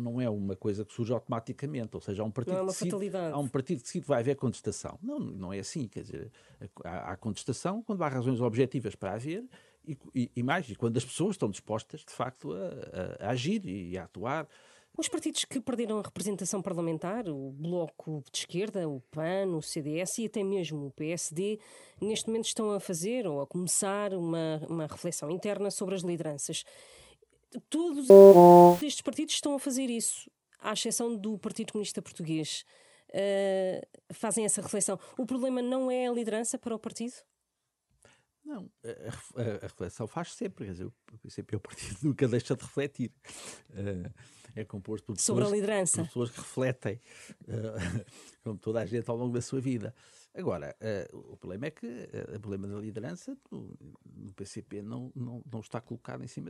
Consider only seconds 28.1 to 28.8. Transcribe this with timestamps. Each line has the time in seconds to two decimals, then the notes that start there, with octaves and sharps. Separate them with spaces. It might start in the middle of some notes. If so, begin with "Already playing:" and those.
Already playing: G3
28.34 F3